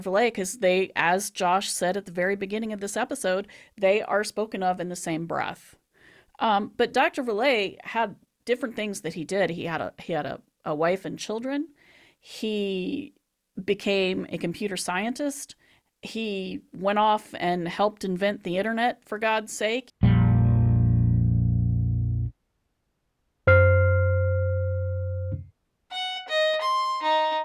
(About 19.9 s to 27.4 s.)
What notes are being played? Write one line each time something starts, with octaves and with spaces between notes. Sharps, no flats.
A#1 F2 A#2 G3
F#2 C5 F6 C7
F#5
D#5
C6
D#4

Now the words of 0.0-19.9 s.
Vallée because they, as Josh said at the very beginning of this episode, they are spoken of in the same breath. Um, but Dr. Vallée had different things that he did. He had a he had a, a wife and children. He became a computer scientist. He went off and helped invent the internet, for God's sake.